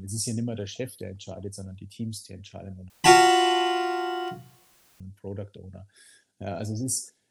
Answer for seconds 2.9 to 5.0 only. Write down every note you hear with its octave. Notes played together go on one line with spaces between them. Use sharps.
F4 F#4 A5 B5